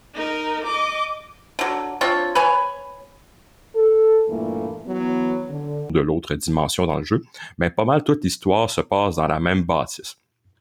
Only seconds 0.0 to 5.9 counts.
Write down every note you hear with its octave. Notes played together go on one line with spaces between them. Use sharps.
D#4 A#4
D#5 D6
D3 F#3
C4 D4 F4 C#5
B4 C#5 G#5
A4
G2 A#2 E3 A3 A#3
E3 F#3 B3
D3